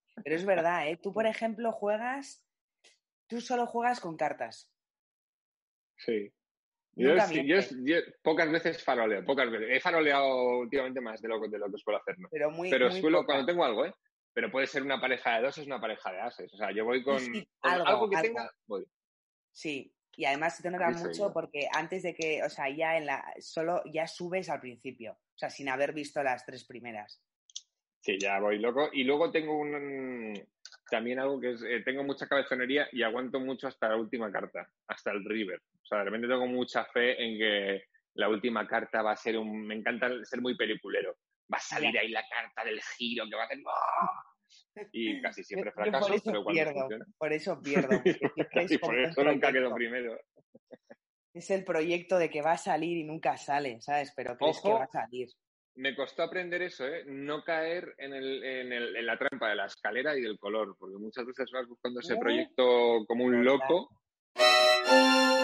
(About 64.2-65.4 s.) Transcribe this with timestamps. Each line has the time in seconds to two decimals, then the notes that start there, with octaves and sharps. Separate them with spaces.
64.38 F#4 D#5 E6 B6
64.83 C4 A5 F6 A6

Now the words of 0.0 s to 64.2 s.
Pero es verdad, ¿eh? Tú, por ejemplo, juegas. Tú solo juegas con cartas. Sí. Yo, pocas veces faroleo, pocas veces. He faroleado últimamente más de lo, de lo que suelo hacer, ¿no? Pero muy. Pero muy suelo, cuando tengo algo, ¿eh? Pero puede ser una pareja de dos, es una pareja de ases. O sea, yo voy con, Sí, con algo, algo, que algo. tenga, voy. Sí. Y además te nota mucho yo. porque antes de que, o sea, ya en la, solo ya subes al principio, o sea, sin haber visto las tres primeras. Sí, ya voy loco. Y luego tengo un también algo que es, eh, tengo mucha cabezonería y aguanto mucho hasta la última carta, hasta el River. O sea, de repente tengo mucha fe en que la última carta va a ser un... Me encanta ser muy peliculero. Va a salir ahí la carta del giro que va a hacer... Y casi siempre fracaso, por eso pero cuando pierdo, funciona... por eso pierdo. y por eso nunca quedo primero. Es el proyecto de que va a salir y nunca sale, ¿sabes? Pero crees Ojo. que va a salir. Me costó aprender eso, ¿eh? No caer en, el, en, el, en la trampa de la escalera y del color, porque muchas veces vas buscando ese proyecto como un loco